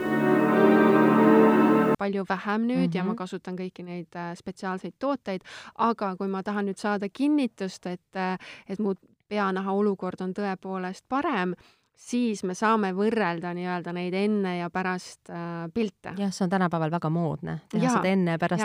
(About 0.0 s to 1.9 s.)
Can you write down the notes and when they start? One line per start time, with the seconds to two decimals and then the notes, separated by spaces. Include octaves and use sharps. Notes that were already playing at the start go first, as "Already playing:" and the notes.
Already playing: D3 F#3 A3 C4 D#4 F#4
0.49 G4
1.08 A4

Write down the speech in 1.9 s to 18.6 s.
palju vähem nüüd mm -hmm. ja ma mhm. kasutan kõiki neid äh, spetsiaalseid tooteid, aga kui ma tahan nüüd saada kinnitust, et, et mu peanaha olukord on tõepoolest parem, siis me saame võrrelda nii-öelda neid enne ja pärast äh, pilte. jah, see on tänapäeval väga moodne, teha ja, seda enne ja pärast